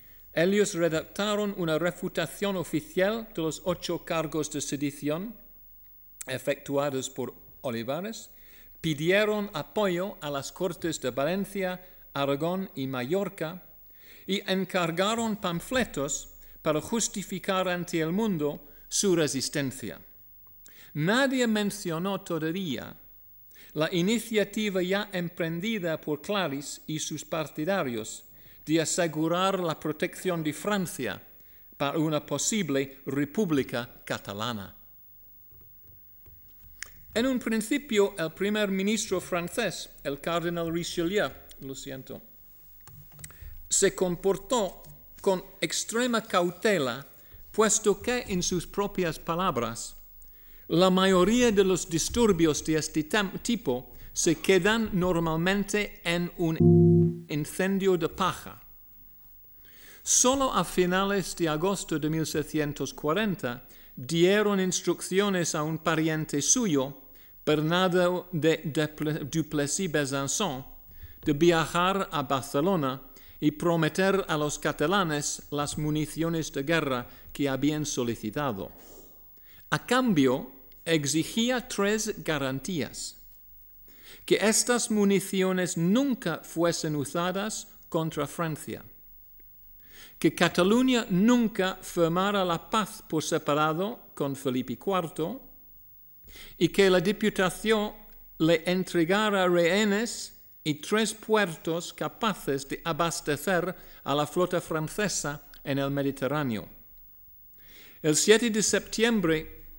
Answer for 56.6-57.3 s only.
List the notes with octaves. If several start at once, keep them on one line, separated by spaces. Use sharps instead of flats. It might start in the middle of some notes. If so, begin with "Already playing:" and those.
Already playing: G2 E3 A#3 F4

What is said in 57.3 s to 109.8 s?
incendio de paja. Solo a finales de agosto de 1740 dieron instrucciones a un pariente suyo, Bernardo de Duplessis-Besançon, de viajar a Barcelona y prometer a los catalanes las municiones de guerra que habían solicitado. A cambio, exigía tres garantías. Que estas municiones nunca fuesen usadas contra Francia. Que Cataluña nunca firmara la paz por separado con Felipe IV. Y que la Diputación le entregara rehenes y tres puertos capaces de abastecer a la flota francesa en el Mediterráneo. El 7 de septiembre